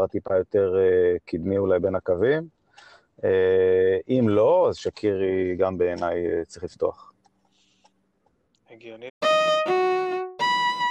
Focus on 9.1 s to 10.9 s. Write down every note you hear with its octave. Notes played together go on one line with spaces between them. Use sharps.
D#5
F#4
B5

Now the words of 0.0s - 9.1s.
הטיפה יותר אה, קדמי אולי בין הקווים. אה, אם לא, אז שקירי גם בעיניי צריך לפתוח. הגיוני